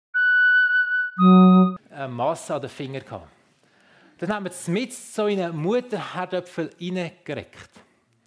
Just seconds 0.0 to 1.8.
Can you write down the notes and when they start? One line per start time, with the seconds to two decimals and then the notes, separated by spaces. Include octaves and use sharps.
0.14 F#6
1.18 F#3 D#6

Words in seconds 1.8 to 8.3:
äh, Masse an den Fingern gehabt. Dann haben wir es mit so in einen Mutterherdöpfel reingereckt.